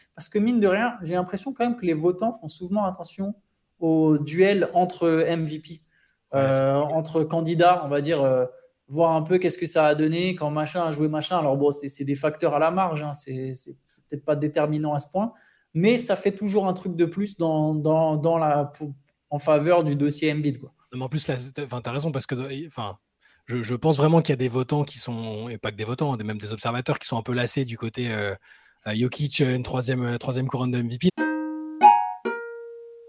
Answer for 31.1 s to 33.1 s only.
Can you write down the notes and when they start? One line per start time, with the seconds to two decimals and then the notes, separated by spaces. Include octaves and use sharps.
31.17 D#4 C5
31.81 F#5 G#5 A#5
32.25 A#4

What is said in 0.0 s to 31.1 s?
Parce que mine de rien, j'ai l'impression quand même que les votants font souvent attention au duel entre MVP, ouais, euh, entre candidats, on va dire, euh, voir un peu qu'est-ce que ça a donné quand machin a joué machin. Alors bon, c'est des facteurs à la marge, hein, c'est peut-être pas déterminant à ce point, mais ça fait toujours un truc de plus dans, dans, dans la, pour, en faveur du dossier Embiid. Quoi. En plus, tu as raison, parce que enfin, je, pense vraiment qu'il y a des votants qui sont, et pas que des votants, hein, même des observateurs qui sont un peu lassés du côté euh, Jokic, une troisième, troisième couronne de MVP.